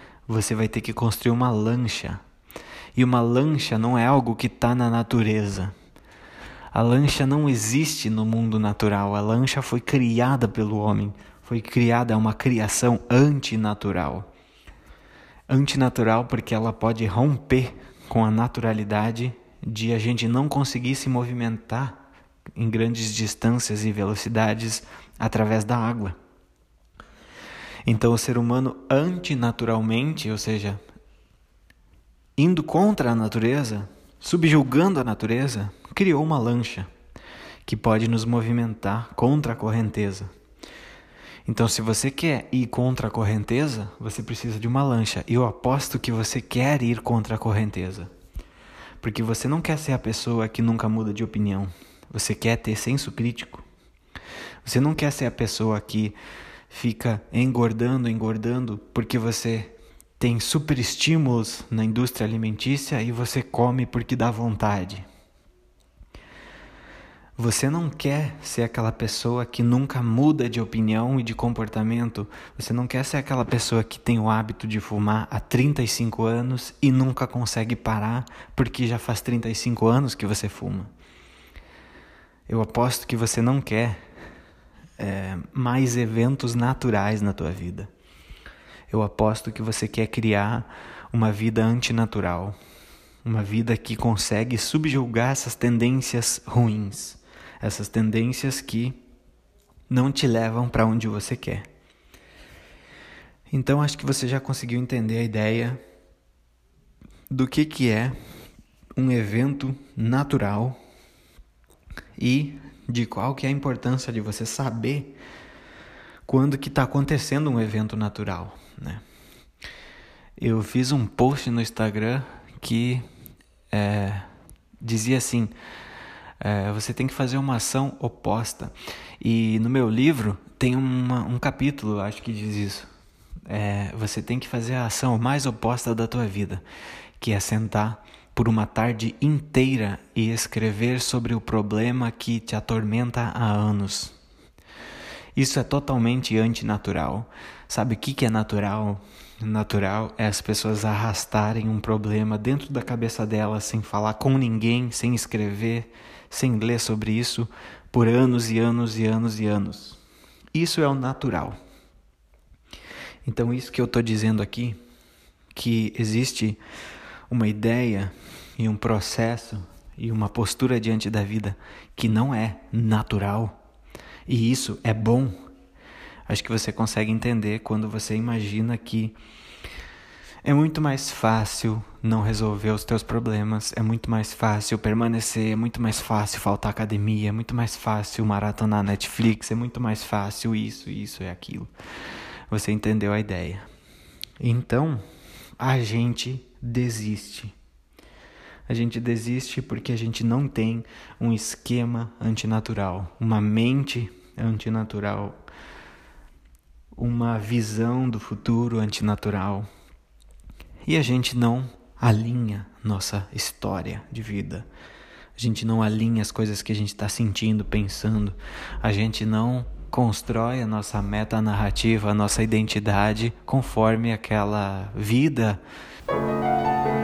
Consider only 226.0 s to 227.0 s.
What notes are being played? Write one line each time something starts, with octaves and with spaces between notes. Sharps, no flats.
F2 C#3 A3 C#5
D#5
F#5
F5
F#5
A5
C#3 A3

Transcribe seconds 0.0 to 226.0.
você vai ter que construir uma lancha. E uma lancha não é algo que está na natureza. A lancha não existe no mundo natural. A lancha foi criada pelo homem. Foi criada, uma criação antinatural. Antinatural porque ela pode romper com a naturalidade de a gente não conseguir se movimentar em grandes distâncias e velocidades através da água. Então, o ser humano, antinaturalmente, ou seja, indo contra a natureza, subjugando a natureza, criou uma lancha que pode nos movimentar contra a correnteza. Então, se você quer ir contra a correnteza, você precisa de uma lancha. Eu aposto que você quer ir contra a correnteza. Porque você não quer ser a pessoa que nunca muda de opinião. Você quer ter senso crítico. Você não quer ser a pessoa que fica engordando, engordando, porque você tem super estímulos na indústria alimentícia e você come porque dá vontade. Você não quer ser aquela pessoa que nunca muda de opinião e de comportamento. Você não quer ser aquela pessoa que tem o hábito de fumar há 35 anos e nunca consegue parar porque já faz 35 anos que você fuma. Eu aposto que você não quer é, mais eventos naturais na tua vida. Eu aposto que você quer criar uma vida antinatural, uma vida que consegue subjugar essas tendências ruins essas tendências que não te levam para onde você quer. Então acho que você já conseguiu entender a ideia do que, que é um evento natural e de qual que é a importância de você saber quando que está acontecendo um evento natural, né? Eu fiz um post no Instagram que é, dizia assim: é, você tem que fazer uma ação oposta. E no meu livro tem uma, um capítulo, acho que diz isso. É, você tem que fazer a ação mais oposta da tua vida, que é sentar por uma tarde inteira e escrever sobre o problema que te atormenta há anos. Isso é totalmente antinatural. Sabe o que, que é natural? Natural é as pessoas arrastarem um problema dentro da cabeça delas sem falar com ninguém, sem escrever, sem ler sobre isso por anos e anos e anos e anos. Isso é o natural. Então, isso que eu estou dizendo aqui, que existe uma ideia e um processo e uma postura diante da vida que não é natural, e isso é bom. Acho que você consegue entender quando você imagina que é muito mais fácil não resolver os teus problemas, é muito mais fácil permanecer, é muito mais fácil faltar academia, é muito mais fácil maratonar Netflix, é muito mais fácil isso, isso e aquilo. Você entendeu a ideia. Então, a gente desiste. A gente desiste porque a gente não tem um esquema antinatural, uma mente antinatural, uma visão do futuro antinatural e a gente não alinha nossa história de vida. A gente não alinha as coisas que a gente está sentindo, pensando. A gente não constrói a nossa meta narrativa, a nossa identidade conforme aquela vida